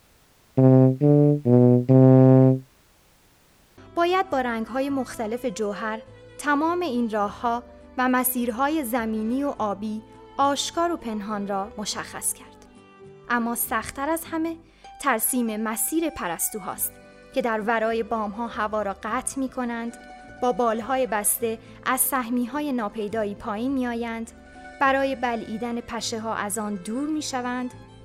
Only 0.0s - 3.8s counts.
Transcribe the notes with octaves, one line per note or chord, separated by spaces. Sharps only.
C3
D3
B2
C3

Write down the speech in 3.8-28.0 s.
باید با رنگهای مختلف جوهر تمام این راهها و مسیرهای زمینی و آبی آشکار و پنهان را مشخص کرد. اما سختتر از همه ترسیم مسیر پرستوهاست که در ورای بامها هوا را قطع می کنند با بالهای بسته از سهمی های ناپیدایی پایین می آیند برای بلعیدن پشه ها از آن دور می شوند